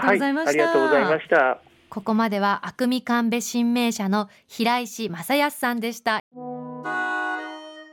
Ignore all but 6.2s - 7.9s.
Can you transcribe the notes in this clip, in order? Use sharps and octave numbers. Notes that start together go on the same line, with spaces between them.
D#3 B3
D#4 F#4 G#4 B4
D#5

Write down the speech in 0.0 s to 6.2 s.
ありがとうございました。はい、ありがとうございました。ここまでは、あくみ神戸新名社の平石正康さんでした。